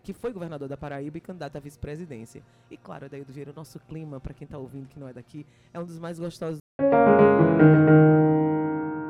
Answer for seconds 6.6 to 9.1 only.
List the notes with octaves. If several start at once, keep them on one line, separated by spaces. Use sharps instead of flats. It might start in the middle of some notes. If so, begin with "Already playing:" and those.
C#4
A#3
G#3
G#3
E3
D#3
D#3
D#3